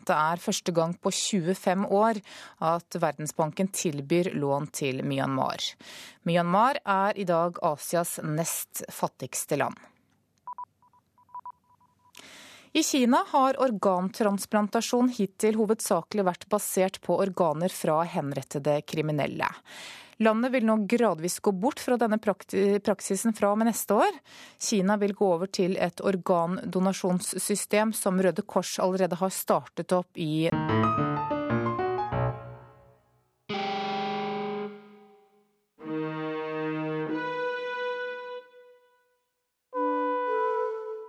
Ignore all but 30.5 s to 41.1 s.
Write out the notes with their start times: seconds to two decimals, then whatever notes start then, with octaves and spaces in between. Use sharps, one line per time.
30.52 D#3
30.69 A2
30.83 D#6
30.98 D3
31.16 A5
31.30 D4
31.50 A#2
31.66 C6
31.79 F#4
31.98 G#5
32.12 B1
33.50 G#3 G4
35.84 D#3
37.11 B4
39.75 D4 B4
40.27 A4